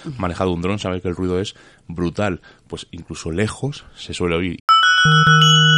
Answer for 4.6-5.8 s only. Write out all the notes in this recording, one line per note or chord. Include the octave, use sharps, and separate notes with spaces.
E6
F#6
F#6
D#3
F#6
D#3 F#6
F#7
F#7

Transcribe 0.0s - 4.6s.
manejado un dron sabe que el ruido es brutal, pues incluso lejos se suele oír.